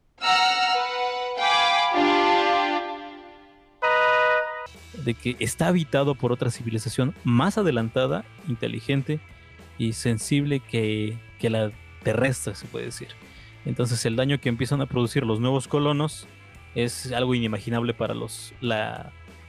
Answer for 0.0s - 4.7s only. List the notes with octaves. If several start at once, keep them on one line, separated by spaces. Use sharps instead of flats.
F#5 A#5 E6 F6
B4 F#5
F5 G5 G#5 B5 D6
D4 F4 G4
B4 D#5 A#5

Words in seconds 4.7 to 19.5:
de que está habitado por otra civilización más adelantada, inteligente y sensible que, que la terrestre, se puede decir. Entonces el daño que empiezan a producir los nuevos colonos es algo inimaginable para los, la,